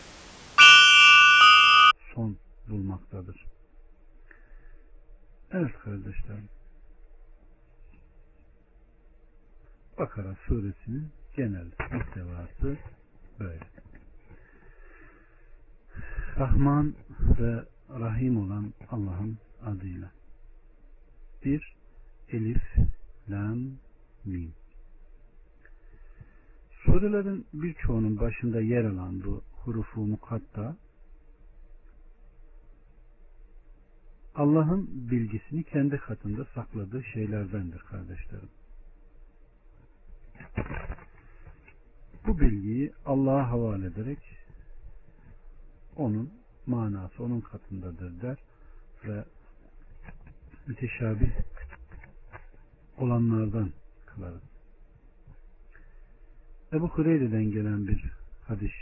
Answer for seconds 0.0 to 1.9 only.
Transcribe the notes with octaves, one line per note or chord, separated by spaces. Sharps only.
D6 F#6 D7 E7 F7 G7
D#6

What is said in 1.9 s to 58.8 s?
son bulmaktadır. Evet kardeşlerim. Bakara suresinin genel muhtevası böyle. Rahman ve Rahim olan Allah'ın adıyla. Bir Elif, Lam, Mim. Surelerin birçoğunun başında yer alan bu hurufu mukatta Allah'ın bilgisini kendi katında sakladığı şeylerdendir kardeşlerim. Bu bilgiyi Allah'a havale ederek onun manası onun katındadır der ve müteşabih olanlardan kılarız. Ebu Hureyre'den gelen bir hadis-i